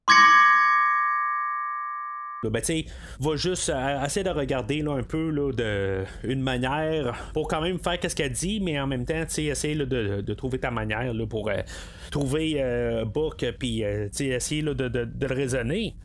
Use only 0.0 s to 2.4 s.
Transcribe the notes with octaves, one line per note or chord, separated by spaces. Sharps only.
C6 D6 G#6 A#6 C#7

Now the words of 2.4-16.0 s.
là, ben, tu sais, va juste essayer de regarder là, un peu là, de une manière pour quand même faire ce qu'elle dit, mais en même temps, tu essayer de, trouver ta manière là, pour euh, trouver euh, Book, puis euh, essayer de, le raisonner.